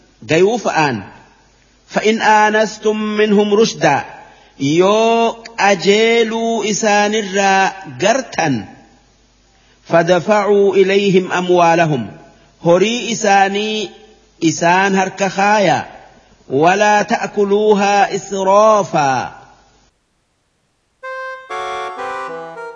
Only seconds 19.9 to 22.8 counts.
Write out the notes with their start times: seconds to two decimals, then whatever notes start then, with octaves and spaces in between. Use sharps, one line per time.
21.03 C5
21.50 F#4 A4 C#5 F5 C#6 D6
21.98 C4 G4 B4
22.28 E3
22.56 A#4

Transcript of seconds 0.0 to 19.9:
جيوف آن فإن آنستم منهم رشدا يوك أجيلوا إسان الراء قرتا فدفعوا إليهم أموالهم هري إساني إسان هرك ولا تأكلوها إسرافا